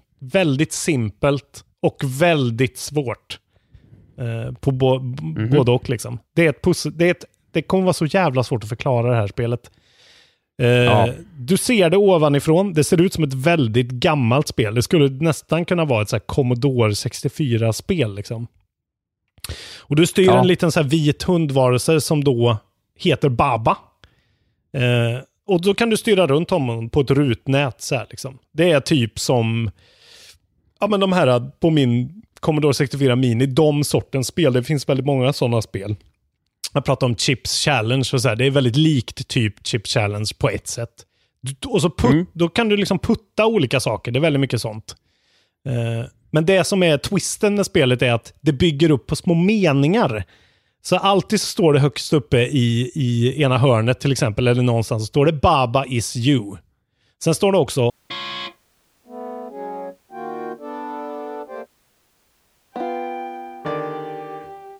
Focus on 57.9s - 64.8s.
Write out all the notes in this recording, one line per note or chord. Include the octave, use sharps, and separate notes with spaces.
F4 C#5
A3 B3
F#3 G#3 C#4 G#4
D#3 A#3 F4 F#4 G5
B3 D4 A4 D5
A3 A#3 G4 C5 D5 G5
B3 F4 G5
D3 D#3 G4 D5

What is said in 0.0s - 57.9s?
väldigt simpelt och väldigt svårt. Eh, på bo- Mhm. både och liksom. Det, är ett pussel, det, är ett, det kommer vara så jävla svårt att förklara det här spelet. Eh, Ja. Du ser det ovanifrån. Det ser ut som ett väldigt gammalt spel. Det skulle nästan kunna vara ett så Commodore 64-spel. Liksom. Och du styr Ja. en liten så här vit hundvarelse som då heter Baba. Eh, och då kan du styra runt honom på ett rutnät. Så här, liksom. Det är typ som ja, men de här på min Commodore 64 Mini, de sortens spel. Det finns väldigt många sådana spel. Jag pratar om Chips Challenge och så här. Det är väldigt likt typ Chips Challenge på ett sätt. Och så put, då kan du liksom putta olika saker. Det är väldigt mycket sånt. Eh, men det som är twisten med spelet är att det bygger upp på små meningar. Så alltid så står det högst uppe i, i ena hörnet till exempel, eller någonstans, så står det Baba is you. Sen står det också...